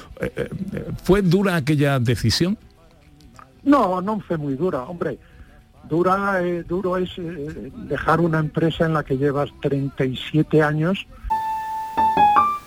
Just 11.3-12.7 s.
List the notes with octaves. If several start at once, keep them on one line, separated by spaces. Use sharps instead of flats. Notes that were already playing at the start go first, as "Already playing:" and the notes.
Already playing: A5
A5
G#5
D6